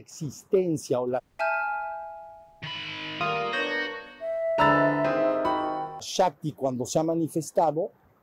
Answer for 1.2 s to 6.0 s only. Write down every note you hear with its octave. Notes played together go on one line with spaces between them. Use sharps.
E5 G#5 A5 F6 G6
D#3 B5
G3 A3 A#3 F4 A#4 D#6
B3 D4 F#4 A#4 C#5 G6 A#6
E5
D3 E3 F3 G#3 A#5 B5 E6 A6
G#2 C3 D#3 C4 G#4 B4
F#4 G5 B5